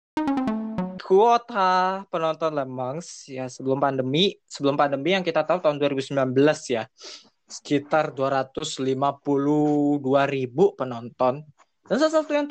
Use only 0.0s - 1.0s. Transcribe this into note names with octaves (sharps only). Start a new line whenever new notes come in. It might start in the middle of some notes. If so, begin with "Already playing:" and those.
D#4
C#4
C4
A3
F#3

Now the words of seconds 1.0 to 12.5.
kuota penonton Le Mans ya sebelum pandemi, sebelum pandemi yang kita tahu tahun 2019 ya. Sekitar 252 ribu penonton. Dan salah satu yang